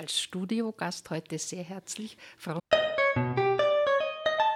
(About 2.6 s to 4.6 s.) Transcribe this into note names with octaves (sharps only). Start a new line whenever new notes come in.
D#5
C#5
B2
G4
D5
C#5
D#5
D#5
A5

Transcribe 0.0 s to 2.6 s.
als Studiogast heute sehr herzlich Frau